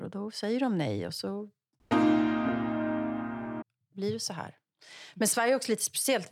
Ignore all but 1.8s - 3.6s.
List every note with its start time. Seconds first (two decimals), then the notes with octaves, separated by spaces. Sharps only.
1.91 C2 A#2 A#3 D#4 F4 D#5
2.44 C2 A#2 A#3 F4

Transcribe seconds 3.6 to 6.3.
blir det så här. Men Sverige är också lite speciellt.